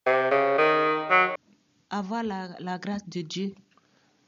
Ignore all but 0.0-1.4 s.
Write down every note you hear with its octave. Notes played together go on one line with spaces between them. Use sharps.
C3
C#3
D#3
F#3